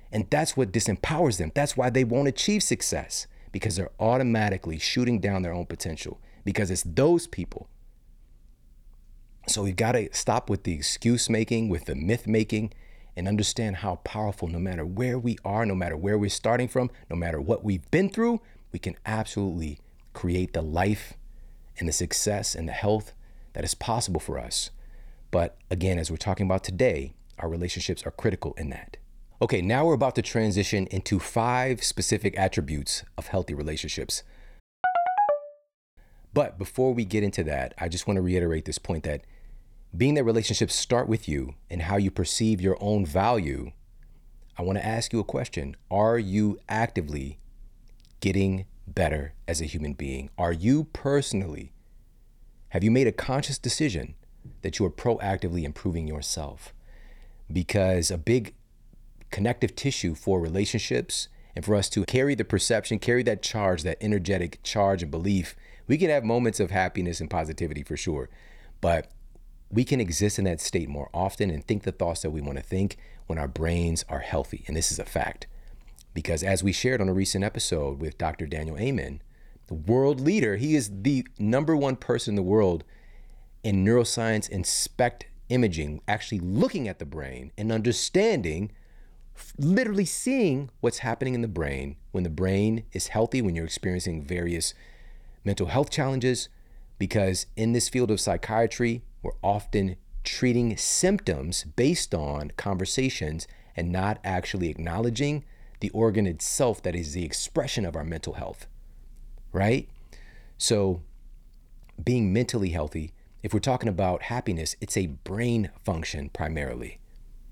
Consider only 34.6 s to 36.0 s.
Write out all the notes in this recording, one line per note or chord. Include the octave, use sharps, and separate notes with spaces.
F#5
F5
F#5
G#5
D5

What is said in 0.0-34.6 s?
And that's what disempowers them. That's why they won't achieve success because they're automatically shooting down their own potential because it's those people. So we've got to stop with the excuse making, with the myth making, and understand how powerful, no matter where we are, no matter where we're starting from, no matter what we've been through, we can absolutely create the life and the success and the health that is possible for us. But again, as we're talking about today, our relationships are critical in that. Okay, now we're about to transition into five specific attributes of healthy relationships.